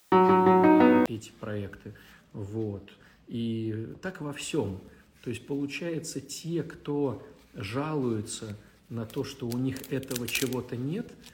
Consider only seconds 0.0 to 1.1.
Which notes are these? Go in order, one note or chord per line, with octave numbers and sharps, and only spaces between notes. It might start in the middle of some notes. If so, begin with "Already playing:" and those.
F#3
F#3
F#3
D#4
B3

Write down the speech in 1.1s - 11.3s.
эти проекты. Вот. И так во всем– то есть получается, те, кто жалуются на то, что у них этого чего-то нет,